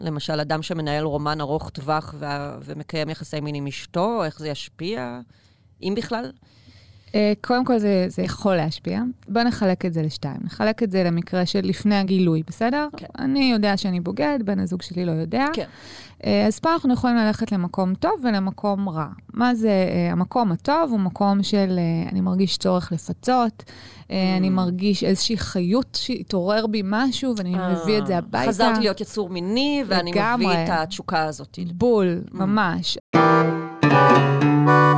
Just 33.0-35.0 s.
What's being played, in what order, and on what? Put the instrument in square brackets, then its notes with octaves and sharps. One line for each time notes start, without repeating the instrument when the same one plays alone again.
[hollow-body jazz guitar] E3 [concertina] E4 G4 A#4 D5 G5
[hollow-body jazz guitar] D3
[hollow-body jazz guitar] C#3 [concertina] C#4 G4 B4 D5 F#5
[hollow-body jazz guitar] B2
C#3
D3
[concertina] F#4 B4 D5 F#5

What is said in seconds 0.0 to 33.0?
למשל, אדם שמנהל רומן ארוך טווח ו- ומקיים יחסי מין עם אשתו, איך זה ישפיע, אם בכלל? אה, קודם כל זה, זה יכול להשפיע. בוא נחלק את זה לשתיים. נחלק את זה למקרה של לפני הגילוי, בסדר? כן. אני יודע שאני בוגד, בן הזוג שלי לא יודע. כן. אה, אז פה אנחנו יכולים ללכת למקום טוב ולמקום רע. מה זה, אה, המקום הטוב הוא מקום של אני מרגיש צורך לפצות, mm. אני מרגיש איזושהי חיות שהתעורר בי משהו ואני מביא את זה הביתה. חזרתי להיות יצור מיני ואני מביא את התשוקה הזאת. בול, ממש.